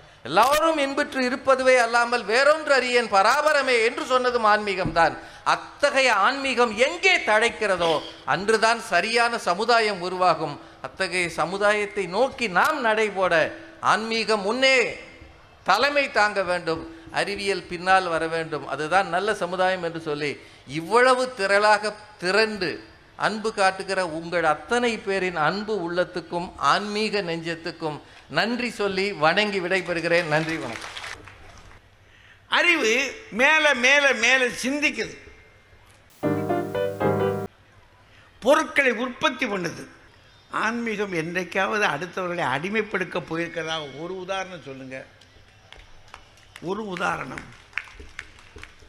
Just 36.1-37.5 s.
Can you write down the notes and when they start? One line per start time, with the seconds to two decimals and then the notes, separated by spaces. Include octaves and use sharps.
36.23 G#2 D#3 G3 D4
36.49 D4 F4
36.74 B4 D5
37.00 G#2 D#3 G3 G#4 C5
37.20 G4 B4